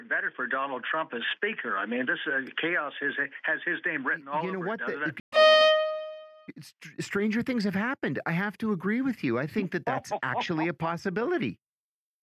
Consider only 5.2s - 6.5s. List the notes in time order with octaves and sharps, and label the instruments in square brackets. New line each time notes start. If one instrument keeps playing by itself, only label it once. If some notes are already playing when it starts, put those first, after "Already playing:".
[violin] D#5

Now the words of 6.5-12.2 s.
it? Stranger things have happened. I have to agree with you. I think that that's actually a possibility.